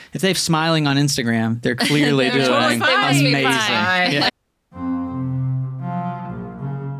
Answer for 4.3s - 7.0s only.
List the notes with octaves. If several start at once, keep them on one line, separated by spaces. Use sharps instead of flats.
F2 C4
C3
F3 F#3
A#1
C#3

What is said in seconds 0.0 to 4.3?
if they have smiling on Instagram, they're clearly They're doing totally fine. amazing. They must be fine. Yeah.